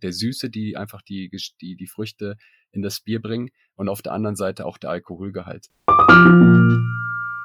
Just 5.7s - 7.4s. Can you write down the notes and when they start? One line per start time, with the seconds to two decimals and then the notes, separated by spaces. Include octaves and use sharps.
5.88 D6
5.99 D#6
6.08 F3 D6 F6
6.25 F3
6.41 A#2